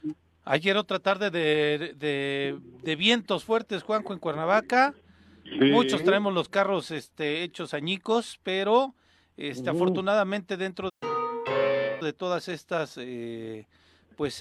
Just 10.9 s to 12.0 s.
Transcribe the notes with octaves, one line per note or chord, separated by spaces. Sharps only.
B3 A#4
C3 G#4 C5 C#5 E5